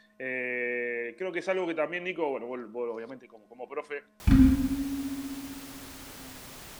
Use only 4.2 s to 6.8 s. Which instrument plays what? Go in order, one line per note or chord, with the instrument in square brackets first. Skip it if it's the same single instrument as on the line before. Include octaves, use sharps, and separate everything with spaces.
[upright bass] C4 C#4